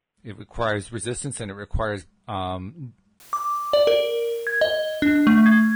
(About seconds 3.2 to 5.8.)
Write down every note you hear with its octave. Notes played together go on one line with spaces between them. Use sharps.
D6
D5
A#4
G#6
D#5
D4
A3
G#6